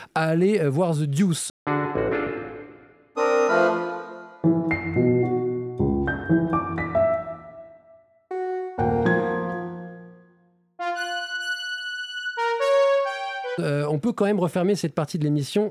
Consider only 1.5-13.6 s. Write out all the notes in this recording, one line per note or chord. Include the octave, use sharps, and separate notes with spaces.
D3 D4 F#4 G#4
A1 F#4
C4 D4 F4 G#4 A4 C5
C4 D4 A#4 D#6
F3 A3 B4 F6
E3
C7
B2
F#4
C#2
G6
E3
D6
B6
E5
F#4
D#1 A#3 F#5 G5
F3 G#6
F4
F#6
F#6
A#4
C#5
G5
B4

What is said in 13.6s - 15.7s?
Euh, on peut quand même refermer cette partie de l'émission.